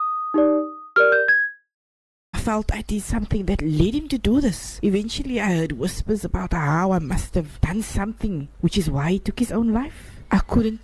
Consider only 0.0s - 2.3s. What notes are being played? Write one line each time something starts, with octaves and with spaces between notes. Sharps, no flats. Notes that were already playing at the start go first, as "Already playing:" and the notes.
Already playing: D#6
D#4 G4 D5
G4 A#4 D5 F6
G6
G#6